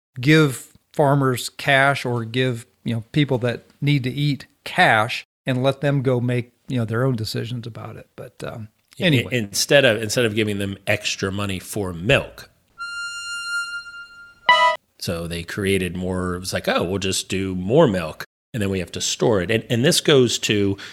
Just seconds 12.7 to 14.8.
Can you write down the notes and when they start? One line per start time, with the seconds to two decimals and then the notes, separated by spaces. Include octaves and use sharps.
12.80 F6
14.49 D#5 E5 B5